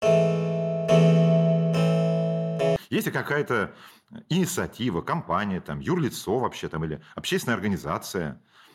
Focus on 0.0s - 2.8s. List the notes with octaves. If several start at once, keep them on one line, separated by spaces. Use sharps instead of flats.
G#2 E3 A3
E2 C3 E3 A3
A2 E3 C4
C#3 E3